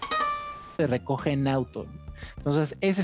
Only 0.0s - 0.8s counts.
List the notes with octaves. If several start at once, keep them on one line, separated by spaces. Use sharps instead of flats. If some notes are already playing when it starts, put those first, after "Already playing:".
C#6
D#5
D5